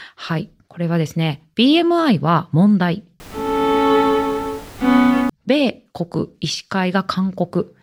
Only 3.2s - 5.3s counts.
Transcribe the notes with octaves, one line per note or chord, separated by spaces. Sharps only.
C#4 A4
B3 C#4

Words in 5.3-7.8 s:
米国医師会が勧告。